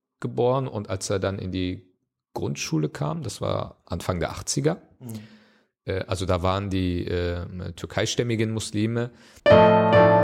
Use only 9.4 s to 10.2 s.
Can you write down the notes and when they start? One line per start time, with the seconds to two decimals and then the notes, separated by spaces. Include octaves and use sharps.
9.46 D5
9.50 A2 F3 A3 D#5
9.93 A2 F3 A3 D5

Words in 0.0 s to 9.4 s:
geboren und als er dann in die Grundschule kam, das war Anfang der 80er, mhm. äh, also da waren die äh, türkeistämmigen Muslime